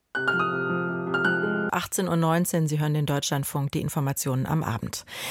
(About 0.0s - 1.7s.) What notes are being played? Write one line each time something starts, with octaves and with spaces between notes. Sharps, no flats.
C3 F#6
F6
F3
D#6
C3
F3
C3
C3
F6
F3 F#6
G#3